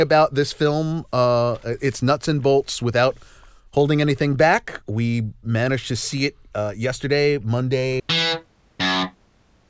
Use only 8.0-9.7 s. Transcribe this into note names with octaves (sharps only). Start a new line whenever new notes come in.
E3
F#2